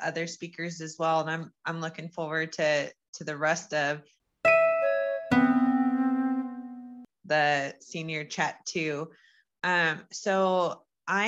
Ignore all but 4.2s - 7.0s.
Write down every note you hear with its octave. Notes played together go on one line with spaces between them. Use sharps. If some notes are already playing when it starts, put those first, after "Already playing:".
E5 D#7
C#5
B3 C4